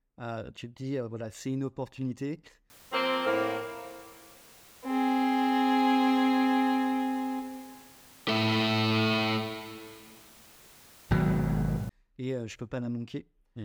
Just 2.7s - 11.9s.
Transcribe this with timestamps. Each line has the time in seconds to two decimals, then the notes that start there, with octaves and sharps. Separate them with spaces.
2.92 F3 A#3 C4
3.25 A2 A#3
4.85 C4 G#4
8.28 A3 E4
11.11 G#1 B2 F#3